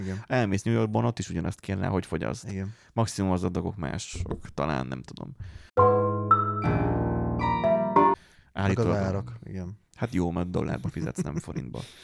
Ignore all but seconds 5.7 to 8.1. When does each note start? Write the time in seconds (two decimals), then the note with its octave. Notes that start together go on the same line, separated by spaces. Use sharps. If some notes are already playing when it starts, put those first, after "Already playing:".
5.77 G#2 E4 B4 F#5 C6
6.31 E6
6.62 D#1 A#1 D7
7.39 A#5 B5 D6
7.64 G3 E5
7.96 D4 F4 G4 D5 A#5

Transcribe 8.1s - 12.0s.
Állítólag-. Igen. Hát jó, mert dollárba fizetsz, nem forintba.